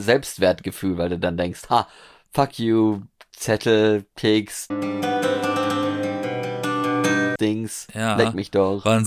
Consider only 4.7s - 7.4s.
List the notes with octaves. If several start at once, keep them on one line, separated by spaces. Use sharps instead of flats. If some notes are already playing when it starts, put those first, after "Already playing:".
Already playing: G#2 D4
G3
G3 B3
G#2 C4
G#2 D4
C4
G#2
C4
D#3
G3
B2
G3
G3 D4
B2
G2 D#4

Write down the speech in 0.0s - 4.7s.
Selbstwertgefühl, weil du dann denkst, ha, fuck you, Zettel, Keks,